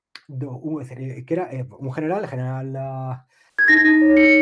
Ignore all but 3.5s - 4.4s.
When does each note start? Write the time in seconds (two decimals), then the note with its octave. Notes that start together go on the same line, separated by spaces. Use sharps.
3.59 G#6
3.68 D#4 A#6
3.84 D#4
4.01 C#5
4.17 D#4 C#7